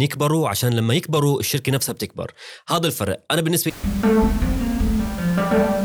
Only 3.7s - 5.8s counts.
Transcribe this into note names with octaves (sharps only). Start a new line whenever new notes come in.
G3
A3
C4
C4
A#3
A3
G3
F3
G3
A3
G3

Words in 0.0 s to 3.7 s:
يكبروا عشان لما يكبروا الشركة نفسها بتكبر. هذا الفرق. أنا بالنسبة